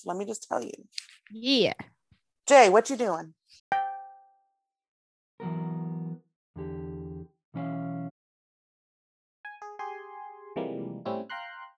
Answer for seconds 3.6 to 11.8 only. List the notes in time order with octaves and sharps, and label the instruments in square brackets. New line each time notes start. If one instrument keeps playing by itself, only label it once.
[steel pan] G5
[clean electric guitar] E3 F#3 B3 A#4
E2 D3 G4
B1 E3 C#4 E4 E5 F5
[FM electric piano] G#5
G#4
G4 G#4 G#5 C6
C3 E3 F3 G3 G#3 A#3
A2 G3 C4 C#4 E4
F5 G5 A#5 C6 F#6